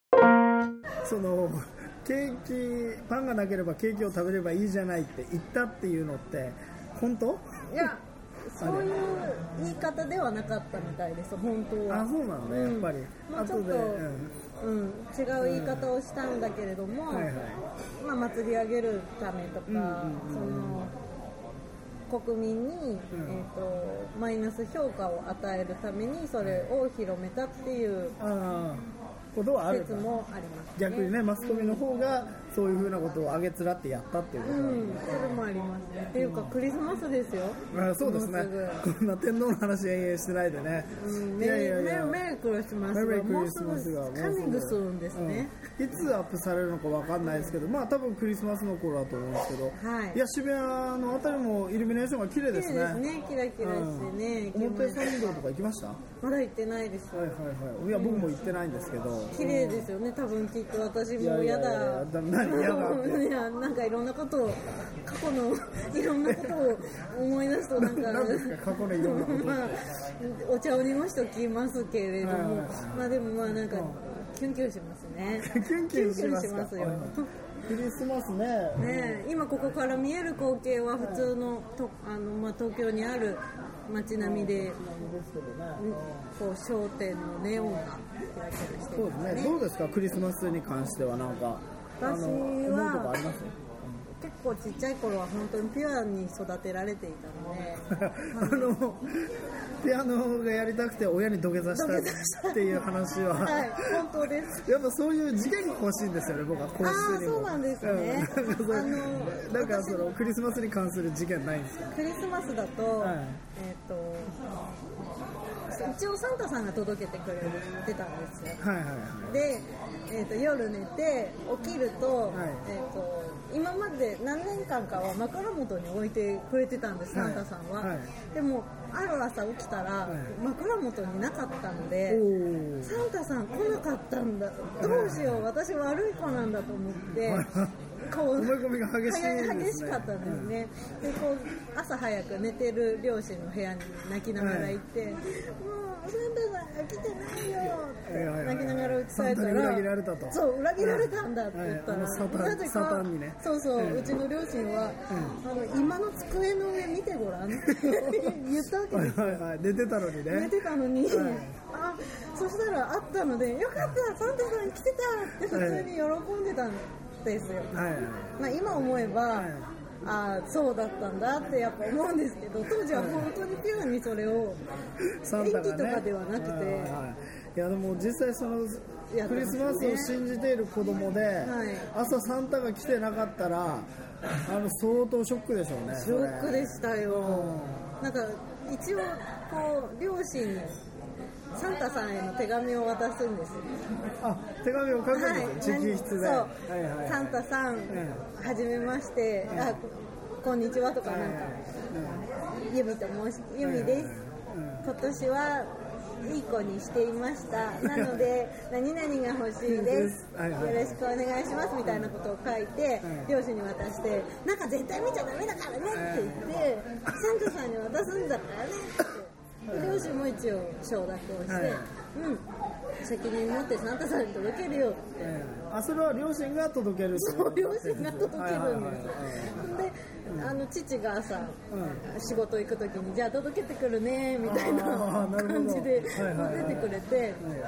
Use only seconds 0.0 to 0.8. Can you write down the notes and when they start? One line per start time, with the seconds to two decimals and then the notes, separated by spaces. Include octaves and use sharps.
0.13 C5
0.17 A#4
0.22 A#3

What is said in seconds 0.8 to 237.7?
そのケーキパンがなければケーキを食べればいいじゃないって言ったっていうのって本当？いやそういう言い方ではなかったみたいです本当は。あそうなのね、やっぱり。もうちょっと、後で、うん違う言い方をしたんだけれども、はいはい。まあ、祭り上げるためとか、うんうんうん。その国民に、えー、とマイナス評価を与えるためにそれを広めたっていうああことはある説もあります、ね、逆にねマスコミの方がそういうふうなことをあげつらってやったっていうことなんうん、それもありますね。っていうか、クリスマスですよ。あそうですね。こんな天皇の話延々してないでね、うん、いメリやいやいや。ーメリークリスマスがもうすぐカミングスーンですね。うん。いつアップされるのかわかんないですけどまあ多分クリスマスの頃だと思うんですけど、はい。や渋谷のあたりもイルミネーションが綺麗ですね。綺麗ですね、キラキラしてね。うん。表参道とか行きました？はまだ行ってないです。いはいはい。いや僕も行ってないんですけど。綺麗ですよね、多分きっと私も嫌いやいやいやいや、なんかいろんなことを、過去のいろんなことを思い出すとなんか、過去のいろんなことまあ、お茶を濁しておきますけれども、まあでもまあなんか、キュンキュンしますね。キュンキュンしますよ。クリスマスねねえ今ここから見える光景は普通のとあの、まあ、東京にある街並みで、ねこう商店のネオンがキラキラしてそうですね。どうですか？クリスマスに関してはなんか私は結構ちっちゃい頃は本当にピュアに育てられていたので。あのピアノがやりたくて親に土下座したっていう話は、はい本当です。やっぱそういう事件が欲しいんですよね僕は皇室にも。あーそうなんですね。うん。なんかそのクリスマスに関する事件ないんですかクリスマスだと、はい。えっ、と一応サンタさんが届けてくれてたんですよ。はいはいはで、えー、と夜寝て起きると,、はい。えー、と今まで流何年間かは枕元に置いてくれてたんです、はい。サンタさんは、はい。でもある朝起きたら、はい。枕元になかったので、サンタさん来なかったんだどうしよう私悪い子なんだと思ってはいこう思い込みが激しいですね。激しかったんですね、でこう朝早く寝てる両親の部屋に泣きながら行って、もうサンタさんが来てないよってはいはいはい。泣きながら打ち返したら裏切られたと。そう裏切られたんだって言ったら、はいはい。ね。そうそう、うん。うちの両親は、あの今の机の上見てごらんって言ったわけです。はいはいはい。寝てたのにね。寝てたのに、はい。あそしたらあったのでよかったサンタさん来てたって普通に喜んでたんですよ、はいはい。まあ、今思えば、はい。ああそうだったんだってやっぱ思うんですけど当時は本当にピュアにそれを演技とかではなくて。はいはい。いやでも実際そのクリスマスを信じている子供で、い。朝サンタが来てなかったらあの相当ショックでしょうねショックでしたよ。うなんか一応こう両親にサンタさんへの手紙を渡すんですよ。あ手紙を書くんですよ、直筆で。そう、はいはい。はいサンタさん、んはじめまして、あこんにちはとかなんか、ユミと申しユミです、今年はいい子にしていました。なので 何々が欲しいです、はいはい。よろしくお願いします。みたいなことを書いて、両親に渡してなんか絶対見ちゃダメだからねって言って、サンタさんに渡すんだからね両親も一応承諾をして、はい。うん。責任持ってサンタさんに届けるよ。ってええ。あそれは両親が届けるそう両親が届けるんです。はいはいはいはい。であの父が朝、う仕事行く時にじゃあ届けてくるねみたいな感じではいはいはい。出てくれて